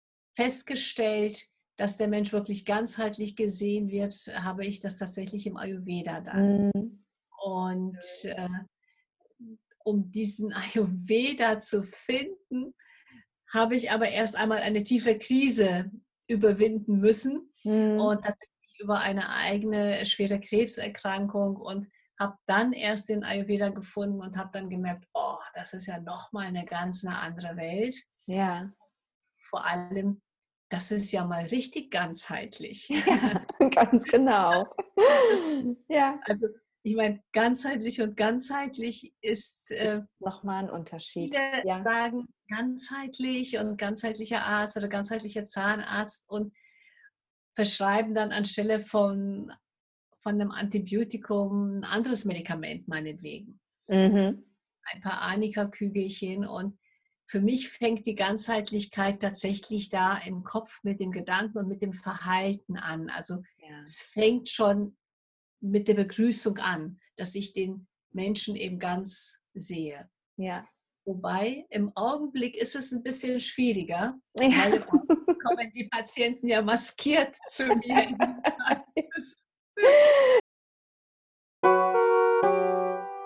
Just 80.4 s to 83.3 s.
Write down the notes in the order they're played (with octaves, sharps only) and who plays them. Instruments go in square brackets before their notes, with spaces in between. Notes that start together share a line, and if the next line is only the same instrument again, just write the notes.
[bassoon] F#3 [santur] F#4 B4
[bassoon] A#4
[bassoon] F#3 [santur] G4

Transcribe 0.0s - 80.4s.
festgestellt, dass der Mensch wirklich ganzheitlich gesehen wird, habe ich das tatsächlich im Ayurveda dann. Mhm. Und äh, um diesen Ayurveda zu finden, habe ich aber erst einmal eine tiefe Krise überwinden müssen Mhm. und tatsächlich über eine eigene schwere Krebserkrankung und habe dann erst den Ayurveda gefunden und habe dann gemerkt, oh, das ist ja nochmal eine ganz eine andere Welt. Ja. Vor allem, das ist ja mal richtig ganzheitlich. ja, ganz genau. ja, Also ich meine, ganzheitlich und ganzheitlich ist, äh, ist nochmal ein Unterschied. viele Ja. sagen ganzheitlich und ganzheitlicher Arzt oder ganzheitlicher Zahnarzt und verschreiben dann anstelle von, von einem Antibiotikum ein anderes Medikament meinetwegen. Mhm. Ein paar Anika-Kügelchen und für mich fängt die Ganzheitlichkeit tatsächlich da im Kopf mit dem Gedanken und mit dem Verhalten an. Also Ja. es fängt schon mit der Begrüßung an, dass ich den Menschen eben ganz sehe. Ja. Wobei im Augenblick ist es ein bisschen schwieriger, Ja. weil kommen die Patienten ja maskiert zu mir in die Praxis.